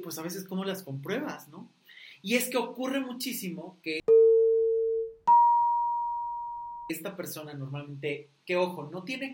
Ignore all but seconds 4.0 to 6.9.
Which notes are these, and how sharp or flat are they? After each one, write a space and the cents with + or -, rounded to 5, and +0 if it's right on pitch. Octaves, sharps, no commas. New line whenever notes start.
A4 +45
A#5 +30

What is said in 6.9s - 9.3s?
esta persona normalmente, que ojo, no tiene